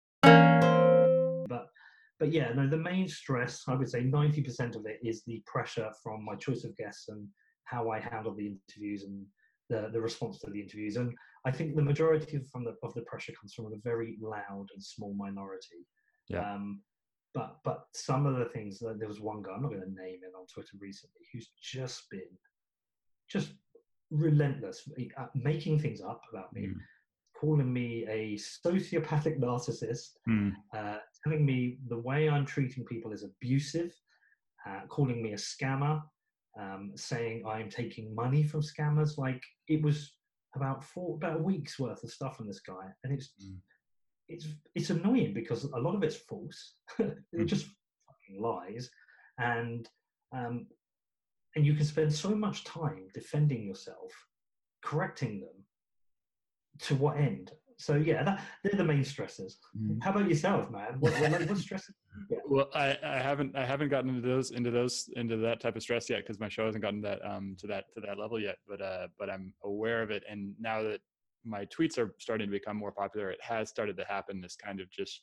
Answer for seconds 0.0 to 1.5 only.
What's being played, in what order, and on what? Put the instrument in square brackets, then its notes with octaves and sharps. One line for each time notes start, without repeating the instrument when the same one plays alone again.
[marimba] E3 [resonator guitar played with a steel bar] A#3 C#4
[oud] C4